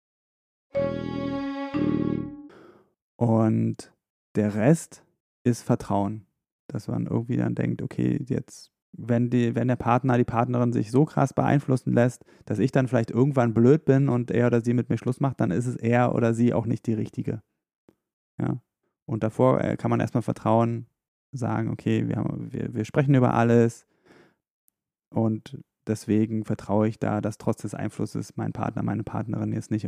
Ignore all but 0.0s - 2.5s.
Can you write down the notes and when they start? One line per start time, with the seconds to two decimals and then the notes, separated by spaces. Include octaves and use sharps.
0.75 E1 C#4 C#5
1.74 D#1 D4